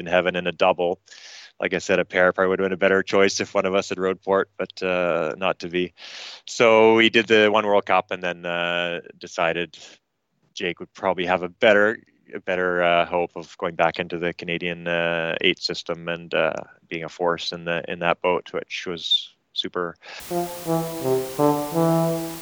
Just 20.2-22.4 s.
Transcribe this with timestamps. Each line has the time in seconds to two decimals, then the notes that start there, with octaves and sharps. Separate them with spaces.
20.31 F3
20.67 E3
21.03 C3
21.38 D3
21.74 E3